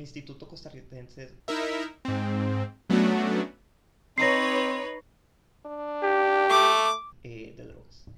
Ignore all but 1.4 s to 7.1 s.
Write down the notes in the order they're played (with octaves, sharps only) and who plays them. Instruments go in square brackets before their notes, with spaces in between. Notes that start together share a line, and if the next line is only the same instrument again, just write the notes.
[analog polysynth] D#4 E4 A#4 E5
G#2 C4
F#3 A3 B3 C#4 D4 F#4
[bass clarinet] C4 [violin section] D#4 B4 C#5 [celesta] A#6 C7
[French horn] D4
[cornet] G4
[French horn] A3 [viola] D6